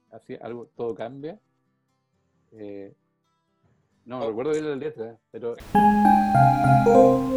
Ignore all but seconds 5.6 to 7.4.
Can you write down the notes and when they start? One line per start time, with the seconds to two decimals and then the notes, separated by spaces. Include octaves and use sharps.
5.75 G#3 G#5
6.05 D4 G5
6.35 C3 F5
6.64 C3 F5
6.86 A#4
6.95 C4 C5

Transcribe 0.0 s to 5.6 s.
así algo, todo cambia. Eh, no, oh. recuerdo bien la letra, pero...